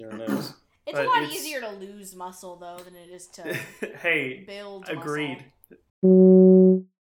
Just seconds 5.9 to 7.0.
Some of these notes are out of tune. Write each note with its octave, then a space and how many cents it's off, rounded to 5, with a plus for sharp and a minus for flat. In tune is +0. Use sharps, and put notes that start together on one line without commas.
F#3 +15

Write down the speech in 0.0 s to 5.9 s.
Your nose. It's But a lot it's- easier to lose muscle though than it is to hey, build. agreed. Muscle.